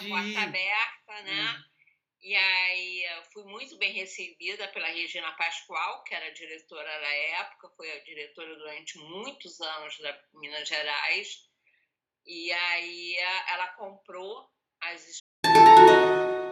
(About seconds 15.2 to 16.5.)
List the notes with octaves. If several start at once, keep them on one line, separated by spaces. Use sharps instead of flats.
A5
A4
A#5
F#4
D#5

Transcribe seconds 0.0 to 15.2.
Tinha essa porta aberta, né? Hum. E aí fui muito bem recebida pela Regina Pascoal, que era diretora da época, foi a diretora durante muitos anos da Minas Gerais. E aí ela comprou, as